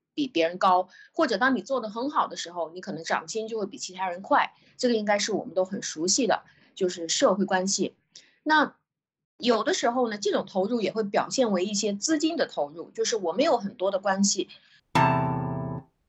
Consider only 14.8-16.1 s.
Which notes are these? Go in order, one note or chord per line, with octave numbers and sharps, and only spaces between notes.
E2 A2 C3 A5 A#5